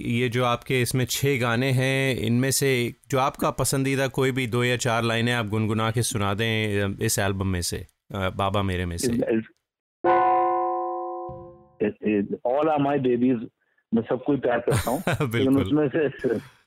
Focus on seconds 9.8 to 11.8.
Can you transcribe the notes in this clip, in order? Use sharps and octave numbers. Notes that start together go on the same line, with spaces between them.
F4 C5 F#5 A5 B5 C6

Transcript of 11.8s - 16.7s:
ऑल आर माय बेबीज मैं सबको प्यार करता हूँ। बिल्कुल। उसमें से